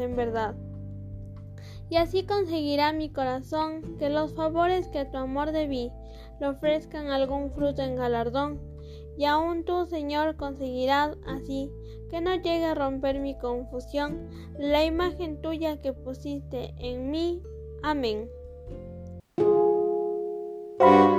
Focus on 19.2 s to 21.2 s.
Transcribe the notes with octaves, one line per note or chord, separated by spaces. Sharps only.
F4 G#4
G2 F#4 C5 F5 B5